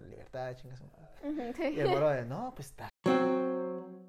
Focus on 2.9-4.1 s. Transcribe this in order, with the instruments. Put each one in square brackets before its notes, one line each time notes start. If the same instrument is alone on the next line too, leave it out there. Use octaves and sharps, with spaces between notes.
[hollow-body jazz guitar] F#3 C4 F#4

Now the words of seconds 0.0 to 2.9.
la libertad, chingas? su madre?" Ujú, sí. Y el morro de, no, pues está